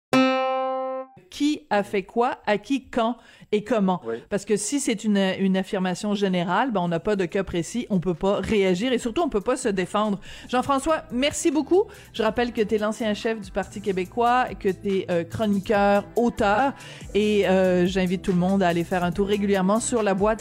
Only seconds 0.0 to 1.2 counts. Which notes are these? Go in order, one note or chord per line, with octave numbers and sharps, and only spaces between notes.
C4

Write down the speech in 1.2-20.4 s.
Qui a fait quoi, à qui, quand et comment? Oui. Parce que si c'est une, une affirmation générale, ben on n'a pas de cas précis, on peut pas réagir et surtout on peut pas se défendre. Jean-François, merci beaucoup. Je rappelle que tu es l'ancien chef du Parti québécois, que tu es chroniqueur, auteur et euh, j'invite tout le monde à aller faire un tour régulièrement sur la boîte